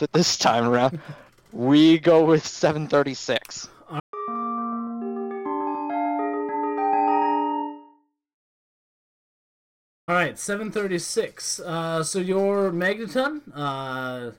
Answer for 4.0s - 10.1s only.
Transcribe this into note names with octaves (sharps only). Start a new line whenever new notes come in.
G#4 D6
A#3
D6
A#3
A#3
A#3
A#3
G4
G4
G4
D4 C6
D4
G#5
D4
D4 F5
D4
G#4
G#4
D4
G#4
G#4 G5
D4 G#5
G#4 A#5
D4 A#5